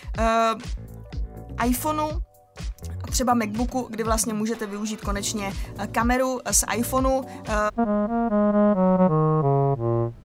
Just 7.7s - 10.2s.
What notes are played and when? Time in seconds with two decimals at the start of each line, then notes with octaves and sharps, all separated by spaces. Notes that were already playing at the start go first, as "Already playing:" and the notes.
7.78 A#3
7.86 G#3
8.08 A#3
8.30 G#3
8.52 G#3
8.75 F#3
8.98 F#3
9.09 D#3
9.42 C#3
9.75 A#2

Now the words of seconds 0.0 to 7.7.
uh, iPhoneu třeba MacBooku, kdy vlastně můžete využít konečně eh, kameru z iPhoneu eh,